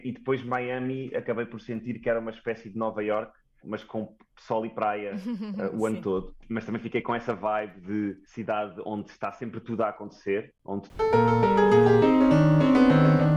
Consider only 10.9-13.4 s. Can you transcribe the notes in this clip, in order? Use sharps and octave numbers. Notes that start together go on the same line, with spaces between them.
A4
A#2 A#4
A4
G3 A#4
G#4
A#2 G#4
G4
C4 D#4
C#4
D#3 D4
C4 C#4
B3
D#3 C4
C#4
D#3 D4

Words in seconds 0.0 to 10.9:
e depois Miami acabei por sentir que era uma espécie de Nova York, mas com sol e praia uh, o ano Sim. todo. Mas também fiquei com essa vibe de cidade onde está sempre tudo a acontecer, onde